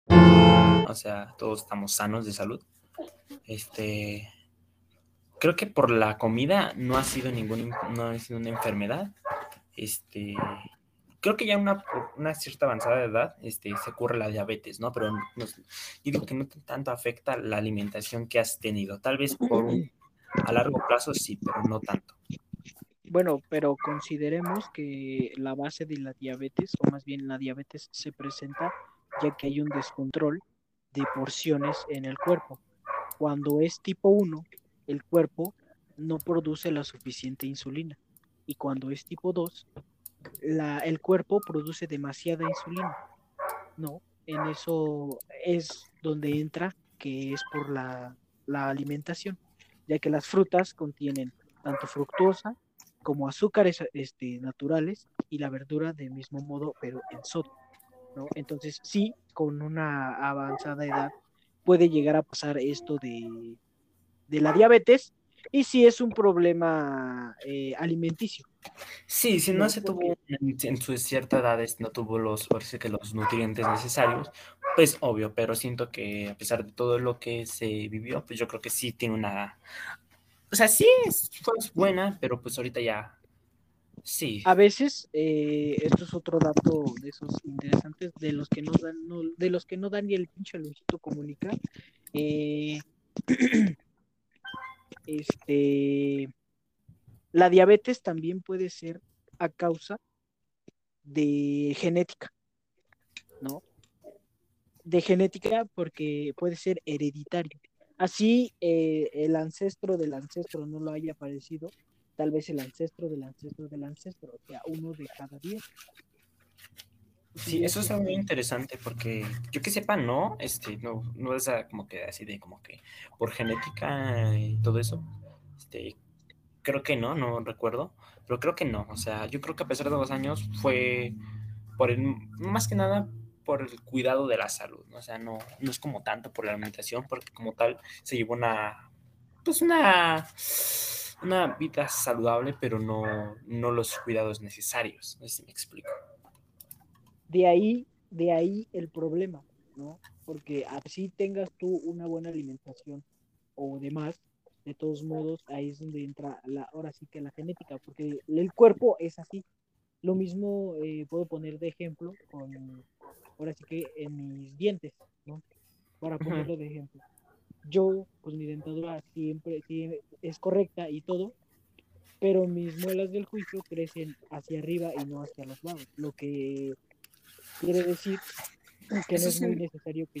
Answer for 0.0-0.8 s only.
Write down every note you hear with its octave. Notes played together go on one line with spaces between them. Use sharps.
F2 A2 C#3 E3 F3 F4 A4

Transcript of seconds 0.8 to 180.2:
O sea, todos estamos sanos de salud. Este, creo que por la comida no ha sido ningún, no ha sido una enfermedad. Este, creo que ya una, una cierta avanzada de edad, este, se ocurre la diabetes, ¿no? Pero no- digo que no tanto afecta la alimentación que has tenido. Tal vez por un, a largo plazo sí, pero no tanto. Bueno, pero consideremos que la base de la diabetes, o más bien la diabetes, se presenta ya que hay un descontrol de porciones en el cuerpo. Cuando es tipo 1, el cuerpo no produce la suficiente insulina. Y cuando es tipo 2, la, el cuerpo produce demasiada insulina. No, en eso es donde entra que es por la, la alimentación, ya que las frutas contienen tanto fructosa como azúcares este, naturales y la verdura del mismo modo, pero en sodio. ¿no? Entonces, sí, con una avanzada edad puede llegar a pasar esto de, de la diabetes y sí es un problema eh, alimenticio. Sí, si no No, se porque- tuvo en, en su cierta edad, es- no tuvo los, parece que los nutrientes necesarios, pues obvio, pero siento que a pesar de todo lo que se vivió, pues yo creo que sí tiene una, o sea, sí es, fue buena, pero pues ahorita ya, sí. A veces, eh, esto es otro dato de esos interesantes, de los que no dan, no- de los que no dan ni el pinche Luisito comunica. eh, este, la diabetes también puede ser a causa de genética, ¿no? De genética porque puede ser hereditario. Así eh, el ancestro del ancestro no lo haya parecido, tal vez el ancestro del ancestro del ancestro, o sea, uno de cada diez. Sí, eso es algo muy interesante porque yo que sepa, no, este, no, no es como que así de como que por genética y todo eso, este, creo que no, no recuerdo, pero creo que no, o sea, yo creo que a pesar de los años fue por el, más que nada por el cuidado de la salud, ¿no? o sea, no, no es como tanto por la alimentación, porque como tal se llevó una, pues una, una vida saludable, pero no, no los cuidados necesarios, si me explico. De ahí, de ahí el problema, ¿no? Porque así tengas tú una buena alimentación o demás, de todos modos, ahí es donde entra la, ahora sí que la genética, porque el cuerpo es así. Lo mismo eh, puedo poner de ejemplo con, ahora sí que en mis dientes, ¿no? Para ponerlo de ejemplo. Yo, pues mi dentadura siempre es correcta y todo, pero mis muelas del juicio crecen hacia arriba y no hacia los lados, lo que quiere decir que Eso no es muy necesario que